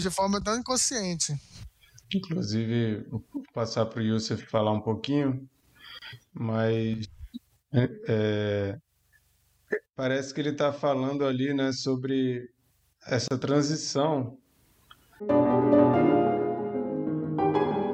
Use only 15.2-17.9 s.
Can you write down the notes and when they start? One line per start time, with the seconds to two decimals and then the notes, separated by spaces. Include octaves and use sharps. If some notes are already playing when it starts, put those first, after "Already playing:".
Already playing: G#3
15.29 B2 D4 D5
15.45 B2 G4
15.61 G#3
15.72 D4 D5
15.78 B2
15.93 D#3 F4 F5
16.10 G#3
16.26 G#3
16.42 G#3
16.58 G#3
16.74 C4
16.90 D#3
17.07 D#3
17.22 D#3
17.38 D#3 G4 G5
17.54 B3 G#4 G#5
17.71 G3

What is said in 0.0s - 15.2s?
de forma tão inconsciente. Inclusive, vou passar para o Yusuf falar um pouquinho, mas é, é parece que ele está falando ali né, sobre essa transição